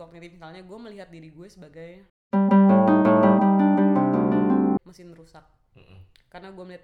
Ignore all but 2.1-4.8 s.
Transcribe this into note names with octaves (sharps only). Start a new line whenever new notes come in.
G3
G3
A2
D#4
A2
G3
G3
D4
G3
C3
D2
D4
C4